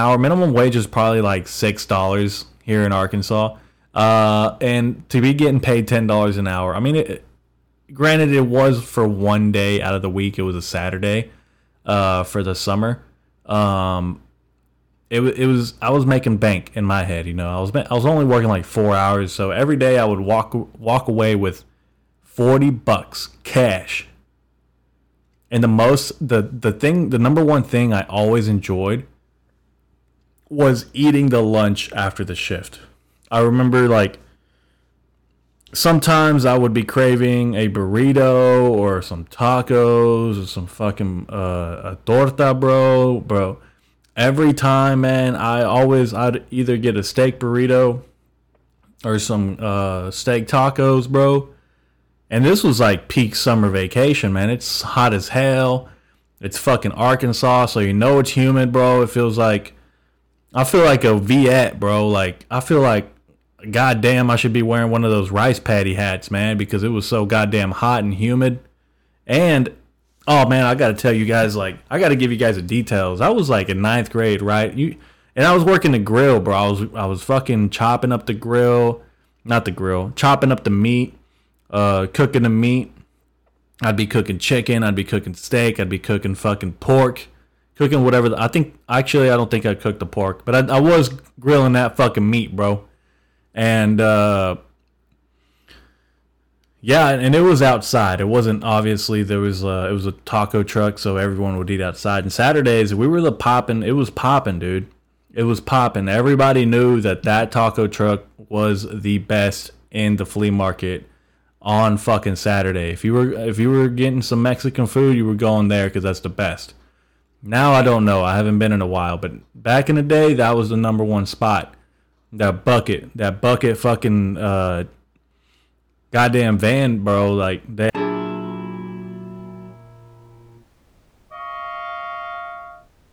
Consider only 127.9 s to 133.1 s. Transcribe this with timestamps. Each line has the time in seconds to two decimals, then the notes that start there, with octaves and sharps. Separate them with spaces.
127.95 A#2 F#3 D4 E4 G#4 A5
131.32 D#5 F5 C#6